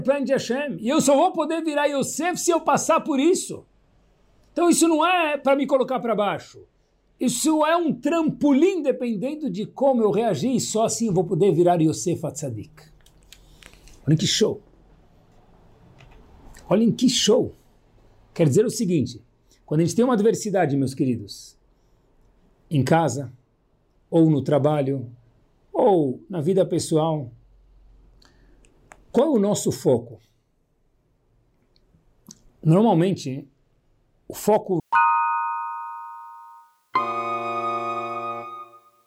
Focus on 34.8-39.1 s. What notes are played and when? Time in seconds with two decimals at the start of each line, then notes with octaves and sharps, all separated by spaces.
34.93 A#5 C6 D#6 F#6 D#7
36.95 A#2 F#4 C6 C#6 D#6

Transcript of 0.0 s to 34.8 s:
plan de Hashem. E eu só vou poder virar Yosef se eu passar por isso. Então isso não é para me colocar para baixo. Isso é um trampolim dependendo de como eu reagir. E só assim eu vou poder virar Yosef Atzadik. Olhem que show. Olhem que show. Quer dizer o seguinte, quando a gente tem uma adversidade, meus queridos, em casa, ou no trabalho, ou na vida pessoal, qual é o nosso foco? Normalmente, o foco